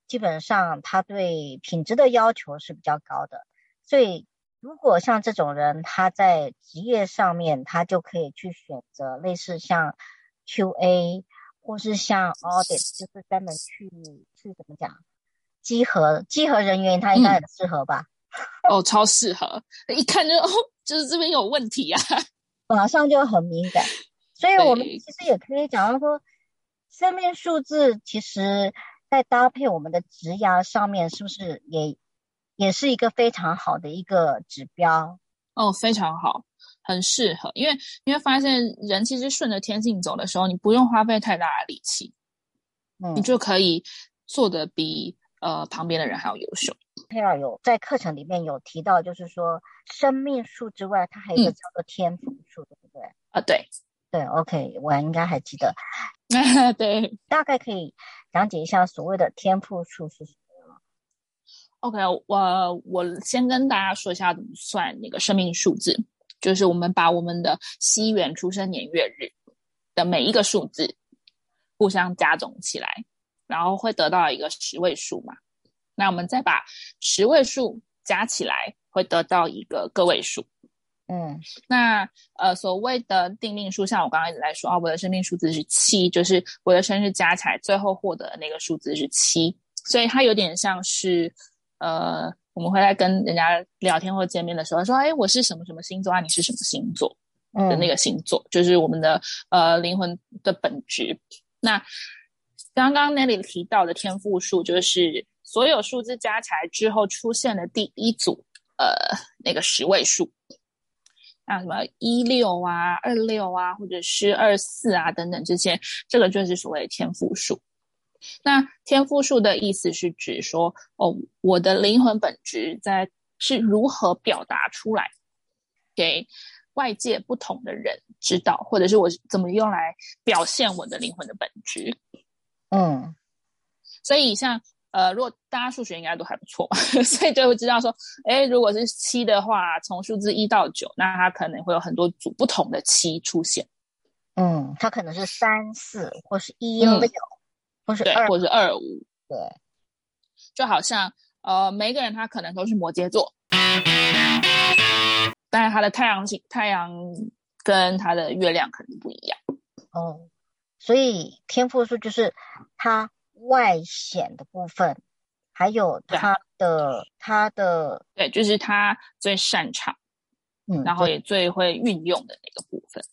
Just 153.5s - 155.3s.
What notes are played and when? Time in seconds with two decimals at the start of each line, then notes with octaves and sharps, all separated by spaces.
153.53 F#3 B4
153.86 E3 B3
154.14 D#2
154.44 F#4 C5
154.79 A2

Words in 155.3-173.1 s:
但是他的太阳星、太阳跟他的月亮可能不一样。哦，所以天赋数就是他外显的部分。还有他的他的对，就是他最擅长，嗯，然后也最会运用的那个部分。